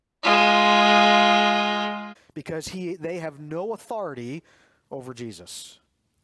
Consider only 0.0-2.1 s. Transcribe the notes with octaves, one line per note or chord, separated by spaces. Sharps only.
G#3 F4